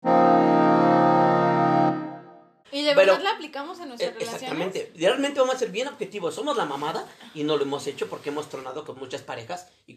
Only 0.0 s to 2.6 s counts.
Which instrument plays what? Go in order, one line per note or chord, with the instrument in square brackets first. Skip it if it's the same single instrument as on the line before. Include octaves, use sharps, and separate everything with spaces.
[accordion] C#3 F3 A#3 C4 D#4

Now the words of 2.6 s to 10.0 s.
Y de pero- verdad la aplicamos en nuestras eh, relaciones. Exactamente. Realmente vamos a ser bien objetivos. Somos la mamada y no lo hemos hecho porque hemos tronado con muchas parejas y